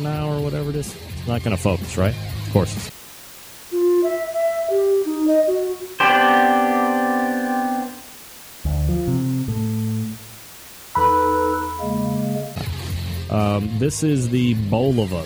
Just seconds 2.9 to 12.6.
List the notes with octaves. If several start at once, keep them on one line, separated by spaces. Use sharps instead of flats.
F4
E5
E5
G4
D#4
D#5
F#4
B3 C4 D4 G4 C5
D2
F3
C3
A2
E2 D#4 A4 B4 B5
C#3 G#3 A#3